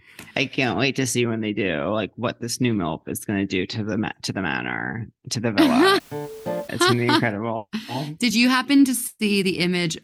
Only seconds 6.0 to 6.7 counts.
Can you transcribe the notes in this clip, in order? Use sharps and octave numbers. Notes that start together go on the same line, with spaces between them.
D3
F3 A#3 D4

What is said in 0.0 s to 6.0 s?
I can't wait to see when they do like what this new MILF is going to do to the ma- to the manor to the villa.